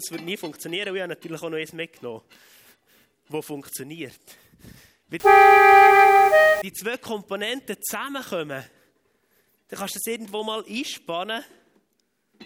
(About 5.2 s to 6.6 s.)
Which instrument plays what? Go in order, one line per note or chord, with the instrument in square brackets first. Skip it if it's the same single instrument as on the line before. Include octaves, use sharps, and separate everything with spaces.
[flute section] G4 G#4 G5
D#5